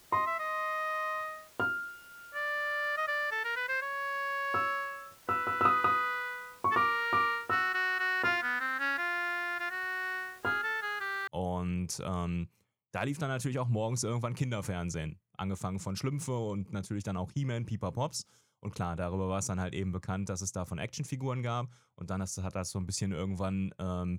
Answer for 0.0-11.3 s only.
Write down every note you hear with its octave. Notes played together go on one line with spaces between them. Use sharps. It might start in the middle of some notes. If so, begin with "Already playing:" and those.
D#5 C6
E5
D#5
F6
D5
D#5
D5
A4
A#4
B4
C5
C#5
E6
B4 E6
E6
E6
D#6
D#6
C#6
A4
A#4 D6
D6
F#4 E6
F#4
F#4
F4 F6
B3
C4
C#4
F4
F4
F#4
G#4 F6
A4
G#4
G4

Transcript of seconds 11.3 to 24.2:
Und ähm, da lief dann natürlich auch morgens irgendwann Kinderfernsehen. Angefangen von Schlümpfe und natürlich dann auch He-Man, Pipa Pops. Und klar, darüber war es dann halt eben bekannt, dass es davon Actionfiguren gab. Und dann hat das so ein bisschen irgendwann ähm,